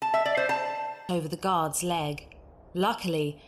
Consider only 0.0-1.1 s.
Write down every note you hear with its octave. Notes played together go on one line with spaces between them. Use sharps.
A5
E5
D5
C5
A5